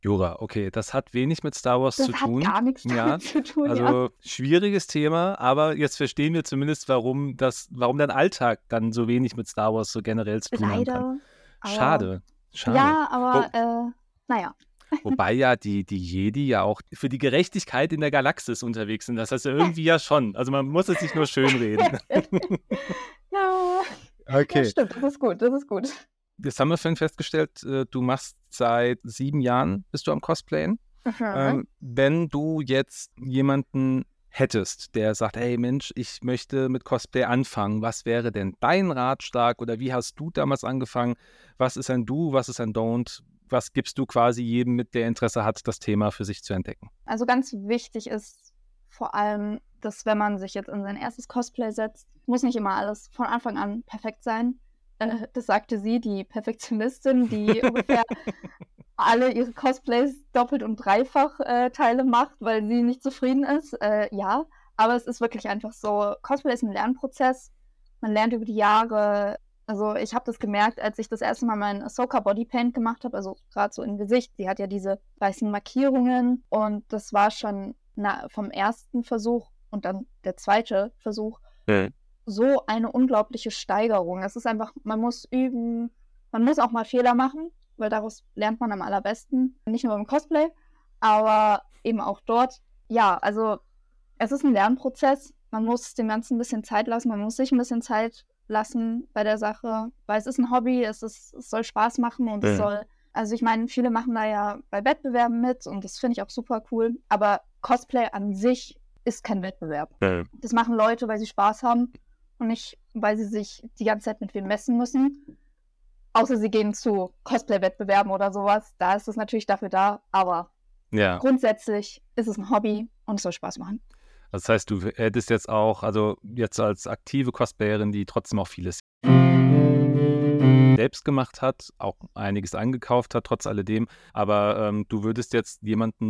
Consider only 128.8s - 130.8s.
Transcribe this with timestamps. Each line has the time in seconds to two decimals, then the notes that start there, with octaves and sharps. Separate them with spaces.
129.05 C3 F3
129.49 D3
129.94 D3
130.40 C3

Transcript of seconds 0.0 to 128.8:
Jura, okay. Das hat wenig mit Star Wars das zu tun. Das hat gar nichts ja. damit zu tun. Also ja. schwieriges Thema, aber jetzt verstehen wir zumindest, warum das, warum dein Alltag dann so wenig mit Star Wars so generell zu tun Leider, haben kann. Schade. Schade. Ja, aber oh. äh, naja. Wobei ja die, die Jedi ja auch für die Gerechtigkeit in der Galaxis unterwegs sind. Das heißt ja irgendwie ja schon. Also man muss es sich nur schön reden. ja. Okay. Ja, stimmt, das ist gut, das ist gut. Jetzt haben wir vorhin festgestellt, äh, du machst seit sieben Jahren, bist du am Cosplayen. Ähm, wenn du jetzt jemanden hättest, der sagt, hey Mensch, ich möchte mit Cosplay anfangen, was wäre denn dein Ratschlag oder wie hast du damals angefangen? Was ist ein Do, was ist ein Don't? Was gibst du quasi jedem mit, der Interesse hat, das Thema für sich zu entdecken? Also ganz wichtig ist vor allem dass wenn man sich jetzt in sein erstes Cosplay setzt, muss nicht immer alles von Anfang an perfekt sein. Äh, das sagte sie, die Perfektionistin, die ungefähr alle ihre Cosplays doppelt und dreifach äh, Teile macht, weil sie nicht zufrieden ist. Äh, ja, aber es ist wirklich einfach so, Cosplay ist ein Lernprozess. Man lernt über die Jahre. Also ich habe das gemerkt, als ich das erste Mal mein Ahsoka Bodypaint gemacht habe, also gerade so im Gesicht. Sie hat ja diese weißen Markierungen und das war schon na, vom ersten Versuch und dann der zweite Versuch mhm. so eine unglaubliche Steigerung. Es ist einfach, man muss üben, man muss auch mal Fehler machen, weil daraus lernt man am allerbesten. Nicht nur im Cosplay, aber eben auch dort. Ja, also es ist ein Lernprozess. Man muss dem Ganzen ein bisschen Zeit lassen, man muss sich ein bisschen Zeit lassen bei der Sache, weil es ist ein Hobby, es, ist, es soll Spaß machen und mhm. es soll Also ich meine, viele machen da ja bei Wettbewerben mit und das finde ich auch super cool. Aber Cosplay an sich ist kein Wettbewerb. Ja. Das machen Leute, weil sie Spaß haben und nicht, weil sie sich die ganze Zeit mit wem messen müssen. Außer sie gehen zu Cosplay-Wettbewerben oder sowas. Da ist es natürlich dafür da. Aber ja. grundsätzlich ist es ein Hobby und es soll Spaß machen. Das heißt, du hättest jetzt auch, also jetzt als aktive Cosplayerin, die trotzdem auch vieles